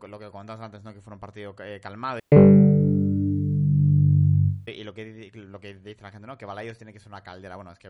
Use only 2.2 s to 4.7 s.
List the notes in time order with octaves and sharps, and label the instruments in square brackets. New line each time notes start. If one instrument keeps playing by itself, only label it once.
[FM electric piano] G2 D3